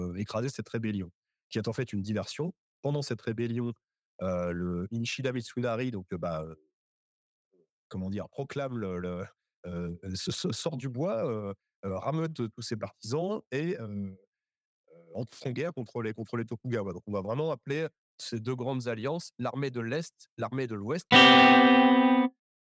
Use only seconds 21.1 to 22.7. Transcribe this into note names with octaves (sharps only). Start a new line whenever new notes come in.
B3 C4 G4